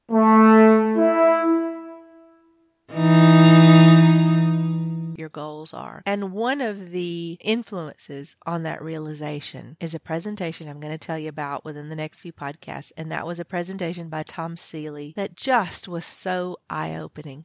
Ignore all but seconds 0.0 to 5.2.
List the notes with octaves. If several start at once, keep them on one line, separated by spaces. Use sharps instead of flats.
A3
E4
E3 D#4